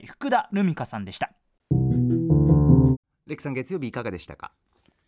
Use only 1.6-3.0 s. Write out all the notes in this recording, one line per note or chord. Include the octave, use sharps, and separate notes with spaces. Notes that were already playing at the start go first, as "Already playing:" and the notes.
C2
B2
E3
D2
D2
C3